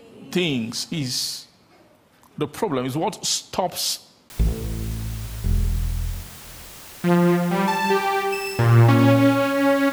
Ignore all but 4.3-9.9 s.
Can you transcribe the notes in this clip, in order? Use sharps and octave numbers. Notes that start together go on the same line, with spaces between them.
A1
E1
F3
G3
A5
G4
E7
A#2
C#4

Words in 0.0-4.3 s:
Things is the problem, is what stops